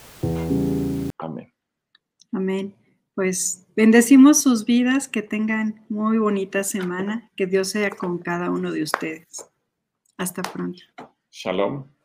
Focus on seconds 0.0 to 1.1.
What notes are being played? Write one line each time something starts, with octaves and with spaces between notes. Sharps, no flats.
E2
C#3 G3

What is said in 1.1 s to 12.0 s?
Amén. Amén. Pues bendecimos sus vidas, que tengan muy bonita semana, que Dios sea con cada uno de ustedes. Hasta pronto. Shalom.